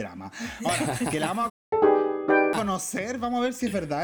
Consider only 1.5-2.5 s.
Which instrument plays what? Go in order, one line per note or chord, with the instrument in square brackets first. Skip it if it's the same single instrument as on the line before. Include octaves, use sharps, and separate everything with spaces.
[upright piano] A4
[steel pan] D#4 G4 B4 D5 G5 [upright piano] G#4
[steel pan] D#4 G4 B4 D5 G5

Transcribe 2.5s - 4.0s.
a conocer, vamos a ver si es verdad